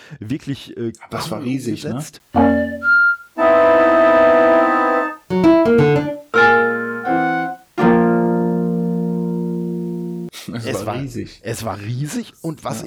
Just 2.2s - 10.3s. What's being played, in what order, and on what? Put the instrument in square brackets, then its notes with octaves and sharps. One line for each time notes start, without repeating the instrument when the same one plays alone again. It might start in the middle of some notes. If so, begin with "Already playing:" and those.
[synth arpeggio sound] F2 A#3 C#4 [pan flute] D5
[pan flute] F6
[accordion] B3 C4 E4 [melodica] D#4 A5 [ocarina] E5
[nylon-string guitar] F#3
E4
A#3
D3
D4
[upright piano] A#2 G#3 [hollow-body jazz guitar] A#4 G#5 [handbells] E6 F6 A6
[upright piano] E3 C4 [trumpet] F#5
[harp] F3 A#3 D4 F4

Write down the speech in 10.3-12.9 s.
Es, es war riesig. Es war riesig und was ja.